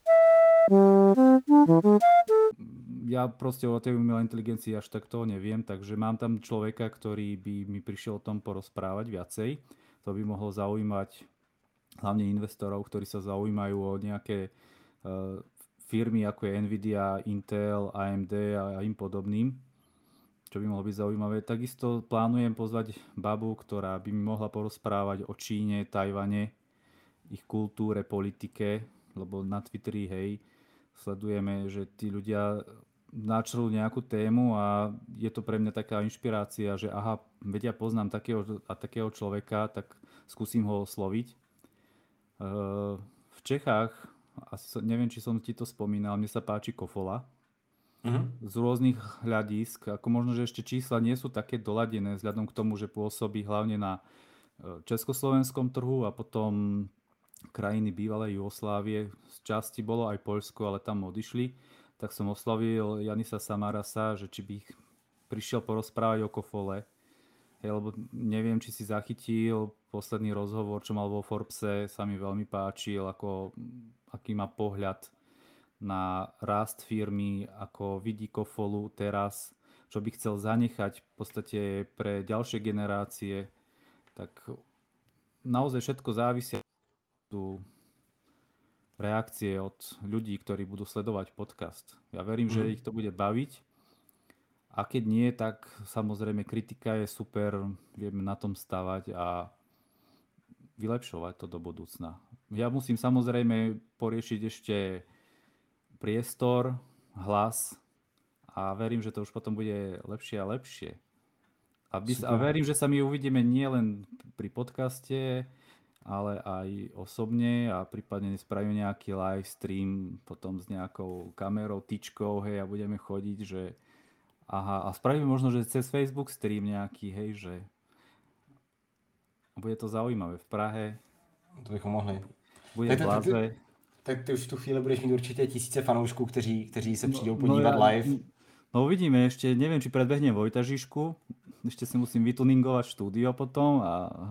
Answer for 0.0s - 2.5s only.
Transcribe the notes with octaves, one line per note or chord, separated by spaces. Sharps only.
E5
G3
C4
D4
E3
G#3
F5
A4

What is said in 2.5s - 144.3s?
ja proste o tej umelej inteligencii až tak to neviem, takže mám tam človeka, ktorý by mi prišiel o tom porozprávať viacej. To by mohlo zaujímať hlavne investorov, ktorí sa zaujímajú o nejaké uh, firmy ako je Nvidia, Intel, AMD a im podobným čo by mohlo byť zaujímavé. Takisto plánujem pozvať babu, ktorá by mi mohla porozprávať o Číne, Tajvane, ich kultúre, politike, lebo na Twitteri, hej, sledujeme, že tí ľudia načrú nejakú tému a je to pre mňa taká inšpirácia, že aha, vedia, poznám takého a takého človeka, tak skúsim ho osloviť. V Čechách, asi neviem, či som ti to spomínal, mne sa páči Kofola, uh-huh. z rôznych hľadisk. Ako možno, že ešte čísla nie sú také doladené vzhľadom k tomu, že pôsobí hlavne na e, československom trhu a potom krajiny bývalej Jugoslávie. Z časti bolo aj Poľsko, ale tam odišli. Tak som oslavil Janisa Samarasa, že či by prišiel porozprávať o Kofole. Hej, lebo neviem, či si zachytil posledný rozhovor, čo mal vo Forbese, sa mi veľmi páčil, ako, aký má pohľad na rast firmy, ako vidí Kofolu teraz, čo by chcel zanechať v podstate pre ďalšie generácie, tak naozaj všetko závisia tu reakcie od ľudí, ktorí budú sledovať podcast. Ja verím, mm. že mhm. ich to bude baviť. A keď nie, tak samozrejme kritika je super, vieme na tom stavať a vylepšovať to do budúcna. Ja musím samozrejme poriešiť ešte priestor, hlas a verím, že to už potom bude lepšie a lepšie. A, by, a verím, že sa my uvidíme nielen pri podcaste, ale aj osobne a prípadne spravíme nejaký live stream potom s nejakou kamerou, tyčkou, hej, a budeme chodiť, že aha, a spravíme možno, že cez Facebook stream nejaký, hej, že bude to zaujímavé v Prahe. To bychom mohli. Bude v tak ty už v tu chvíli budeš mít určitě tisíce fanoušků, kteří, kteří se no, přijdou podívat no, ja, live. No uvidíme, ešte neviem, či predbehne Vojta Žižku, ešte si musím vytuningovať štúdio potom a,